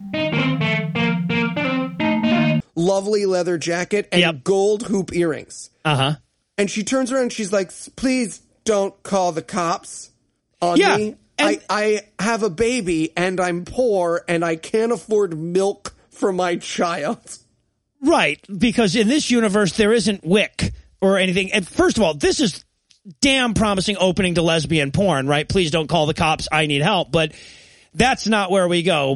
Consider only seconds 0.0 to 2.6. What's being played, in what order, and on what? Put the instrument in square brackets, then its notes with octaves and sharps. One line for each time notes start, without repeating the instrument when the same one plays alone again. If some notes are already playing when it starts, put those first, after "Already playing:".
Already playing: [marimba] G3
[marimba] D3 [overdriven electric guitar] D#4
[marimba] D#3
[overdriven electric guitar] A#3
C4
[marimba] F3
[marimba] D#3 [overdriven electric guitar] A3
[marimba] F3 [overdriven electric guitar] A#3
[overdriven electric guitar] A#3
D4
C4
[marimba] A3 [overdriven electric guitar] D#4
[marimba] A#3
[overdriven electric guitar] D#4
F4
[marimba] D#3 [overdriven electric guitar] D#4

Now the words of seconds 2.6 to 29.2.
lovely leather jacket and Yep. gold hoop earrings. Uh huh. And she turns around and she's like, please don't call the cops on Yeah, me. I, I have a baby and I'm poor and I can't afford milk for my child. Right, because in this universe there isn't WIC or anything. And first of all, this is damn promising opening to lesbian porn, right? Please don't call the cops. I need help. But that's not where we go.